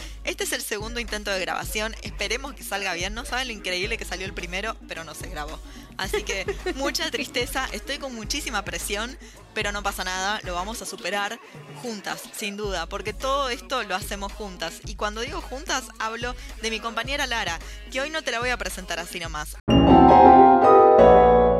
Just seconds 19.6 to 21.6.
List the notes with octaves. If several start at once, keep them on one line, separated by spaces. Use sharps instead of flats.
D1 A#1 E3 C#4 F7
C4 E4 F#4 C5 F#5 A5
G4 C5 F#5 G#5 A#5
C4 F4 G4
G4 A4 B4 D#5 D#6
A#1 B4 C#5 E5 F#5